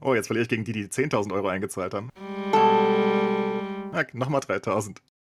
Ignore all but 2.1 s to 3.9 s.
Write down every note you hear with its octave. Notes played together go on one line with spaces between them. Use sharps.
G3 G#3
B2 A4